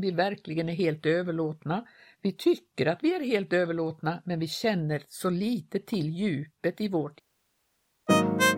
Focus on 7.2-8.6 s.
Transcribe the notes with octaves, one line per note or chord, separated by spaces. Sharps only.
G#2 D#3 F#3 A#3 D#4 D#5
C5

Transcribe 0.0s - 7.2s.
vi verkligen är helt överlåtna. Vi tycker att vi är helt överlåtna, men vi känner så lite till djupet i vårt